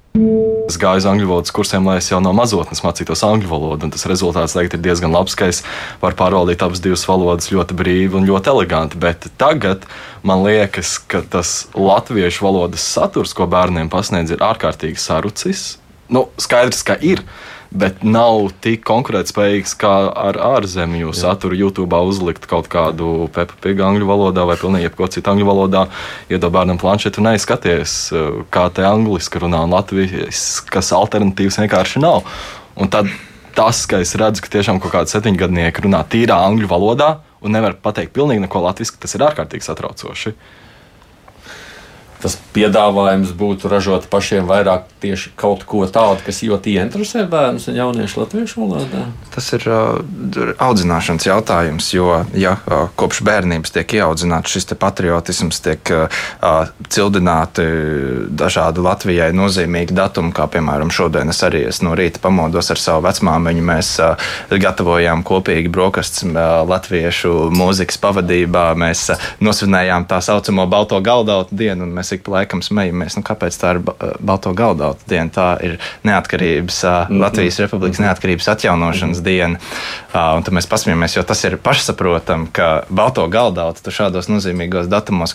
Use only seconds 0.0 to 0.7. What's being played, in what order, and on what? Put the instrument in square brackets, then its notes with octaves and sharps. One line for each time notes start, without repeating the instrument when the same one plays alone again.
[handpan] A3